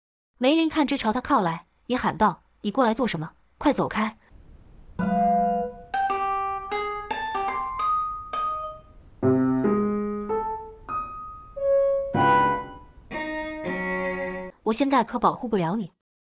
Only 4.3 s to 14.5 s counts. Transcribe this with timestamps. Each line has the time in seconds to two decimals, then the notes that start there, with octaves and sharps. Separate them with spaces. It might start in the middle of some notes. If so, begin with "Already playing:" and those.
4.99 F#3 G#3 B4 F5
5.94 G5
6.10 G4
6.71 G#4
7.10 A5
7.35 G4
7.48 C6
7.79 D#6
8.33 D#5
9.23 C3
9.64 G#3
10.29 A4
10.89 D#6
11.57 C#5
12.14 C#2 D#3 B3 D4 F#4 B4 G5
13.11 D#4
13.64 F#3 C#4